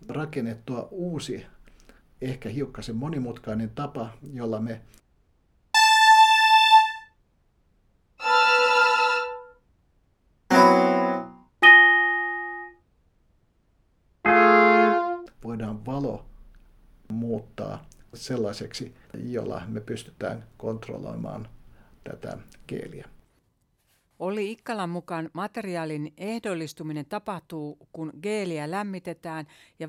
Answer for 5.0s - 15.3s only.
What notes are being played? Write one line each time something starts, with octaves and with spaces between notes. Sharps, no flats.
A5
B4 A5 E6 F6
F#3 B3 C4 E4
F4 G#5 D#6 A#6 D#7 G7
A3 F4 G#4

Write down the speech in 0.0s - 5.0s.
rakennettua uusi, ehkä hiukkasen monimutkainen tapa, jolla me